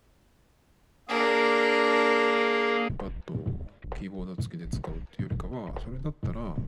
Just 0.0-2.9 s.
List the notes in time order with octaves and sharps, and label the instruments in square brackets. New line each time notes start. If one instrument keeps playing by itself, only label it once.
[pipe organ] A#3 G#4 [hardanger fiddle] D4 A#4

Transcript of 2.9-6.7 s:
iPad を キーボード付きで使うっていうよりかはそれだったら、